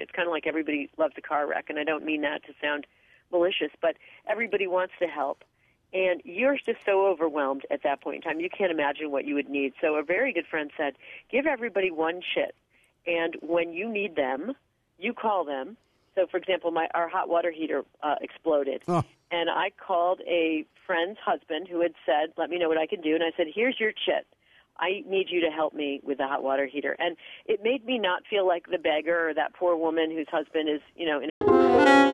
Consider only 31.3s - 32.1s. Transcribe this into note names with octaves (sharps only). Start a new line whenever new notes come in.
G#4
C4 F4 G4
B3
D4 A#4 C5
C#4